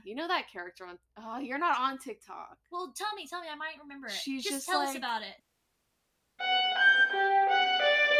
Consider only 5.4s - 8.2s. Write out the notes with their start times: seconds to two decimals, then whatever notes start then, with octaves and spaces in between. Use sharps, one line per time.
6.41 F#5
6.78 G6
7.13 G4
7.49 F#5
7.82 D5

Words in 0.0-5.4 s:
you know that character on oh, you're not on TikTok. Well, tell me, tell me. I might remember it. She's just, just tell us about it.